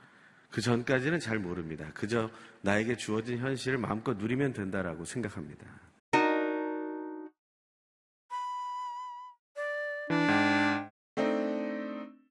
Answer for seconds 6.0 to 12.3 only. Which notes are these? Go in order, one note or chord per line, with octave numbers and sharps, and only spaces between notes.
D4 D#4 F#4 A#4
B5
D5
E3 D4
G#2 G5
A3 C4 D4 D#4